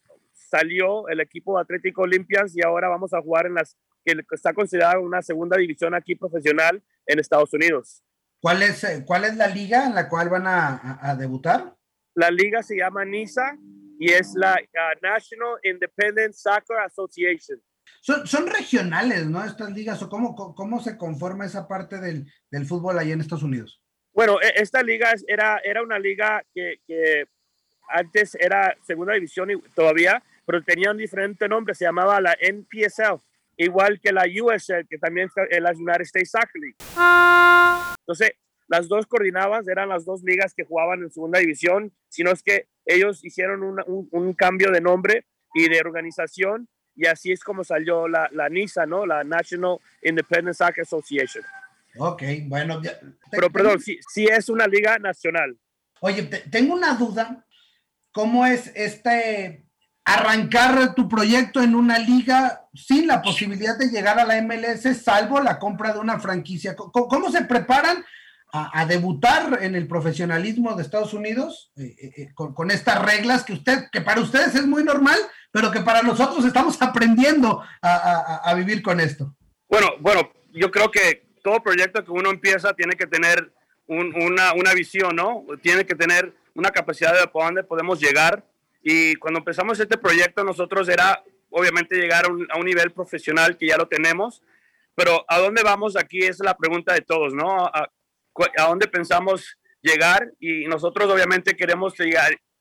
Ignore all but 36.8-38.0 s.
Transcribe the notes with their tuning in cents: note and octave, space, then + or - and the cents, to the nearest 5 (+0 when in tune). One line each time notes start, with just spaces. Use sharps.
F4 +10